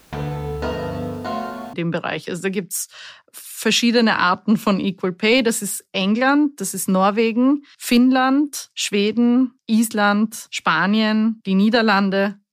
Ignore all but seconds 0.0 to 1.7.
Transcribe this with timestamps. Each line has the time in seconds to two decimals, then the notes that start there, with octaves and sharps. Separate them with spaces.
0.13 D2 B3 A4
0.62 G2 D3 F3 A3 B3 A#4 D#5
1.24 F#3 A3 F4 F#4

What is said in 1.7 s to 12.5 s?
dem Bereich. Also da gibt's verschiedene Arten von Equal Pay. Das ist England, das ist Norwegen, Finnland, Schweden, Island, Spanien, die Niederlande